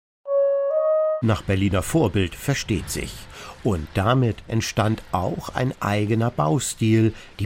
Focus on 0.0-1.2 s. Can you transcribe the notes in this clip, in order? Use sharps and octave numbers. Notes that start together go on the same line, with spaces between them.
C#5
D#5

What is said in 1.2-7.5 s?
nach Berliner Vorbild, versteht sich. Und damit entstand auch ein eigener Baustil, die